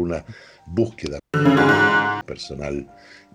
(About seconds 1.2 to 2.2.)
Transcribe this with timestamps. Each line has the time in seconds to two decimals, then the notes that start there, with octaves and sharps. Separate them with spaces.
1.34 D3
1.45 C#3
1.57 G#2
1.69 G#2